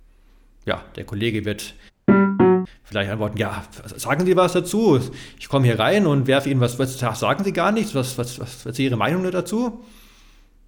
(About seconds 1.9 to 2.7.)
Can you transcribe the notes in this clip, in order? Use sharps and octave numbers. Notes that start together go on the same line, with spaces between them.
G3
F#3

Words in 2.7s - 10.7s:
vielleicht antworten, ja, sagen Sie was dazu? Ich komme hier rein und werfe Ihnen was, was sagen Sie gar nichts? Was, was, was, was ist Ihre Meinung dazu?